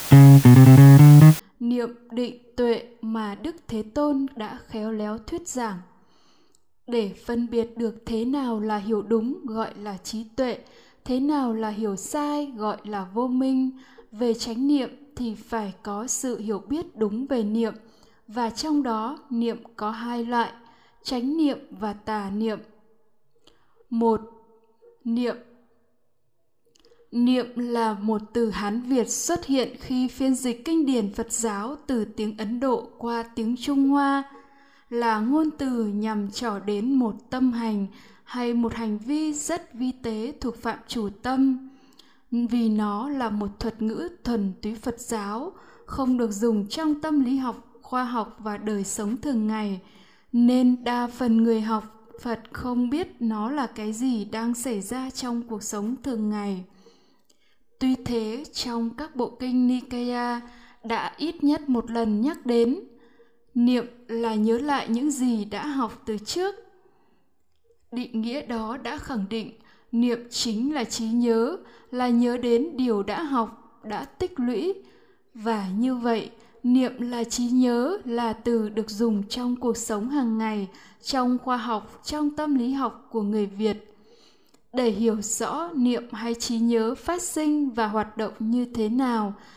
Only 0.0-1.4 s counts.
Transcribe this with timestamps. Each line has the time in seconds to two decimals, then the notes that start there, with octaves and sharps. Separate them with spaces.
0.12 C#3
0.45 B2
0.56 C3
0.66 C3
0.78 C#3
0.99 D3
1.22 D#3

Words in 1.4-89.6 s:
niệm, định, tuệ mà đức thế tôn đã khéo léo thuyết giảng. Để phân biệt được thế nào là hiểu đúng gọi là trí tuệ, thế nào là hiểu sai gọi là vô minh, về chánh niệm thì phải có sự hiểu biết đúng về niệm, và trong đó niệm có hai loại, chánh niệm và tà niệm một, niệm. Niệm là một từ hán việt xuất hiện khi phiên dịch kinh điển phật giáo từ tiếng ấn độ qua tiếng trung hoa, là ngôn từ nhằm trỏ đến một tâm hành hay một hành vi rất vi tế thuộc phạm chủ tâm. Vì nó là một thuật ngữ thuần túy phật giáo, không được dùng trong tâm lý học, khoa học và đời sống thường ngày, nên đa phần người học phật không biết nó là cái gì đang xảy ra trong cuộc sống thường ngày. Tuy thế, trong các bộ kinh nikaya đã ít nhất một lần nhắc đến, niệm là nhớ lại những gì đã học từ trước. Định nghĩa đó đã khẳng định niệm chính là trí nhớ, là nhớ đến điều đã học, đã tích lũy. Và như vậy niệm là trí nhớ là từ được dùng trong cuộc sống hàng ngày, trong khoa học, trong tâm lý học của người việt. Để hiểu rõ niệm hay trí nhớ phát sinh và hoạt động như thế nào,